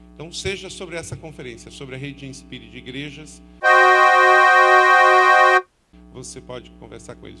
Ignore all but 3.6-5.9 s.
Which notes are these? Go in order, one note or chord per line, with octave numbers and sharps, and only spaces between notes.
F#4 C5 D#5 G5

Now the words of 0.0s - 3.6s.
Então, seja sobre essa conferência, sobre a rede Inspire de Igrejas,